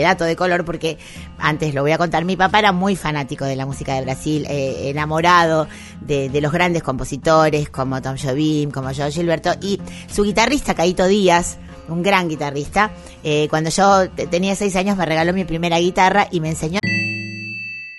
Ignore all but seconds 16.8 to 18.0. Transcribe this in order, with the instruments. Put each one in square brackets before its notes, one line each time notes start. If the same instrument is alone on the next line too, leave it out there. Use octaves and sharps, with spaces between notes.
[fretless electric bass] A2 F#3 G#3 [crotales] B6 E7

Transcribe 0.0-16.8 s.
dato de color, porque antes lo voy a contar. Mi papá era muy fanático de la música de Brasil, eh, enamorado de, de los grandes compositores como Tom Jobim, como Jorge Gilberto, y su guitarrista, Caito Díaz, un gran guitarrista. eh, cuando yo te- tenía seis años me regaló mi primera guitarra y me enseñó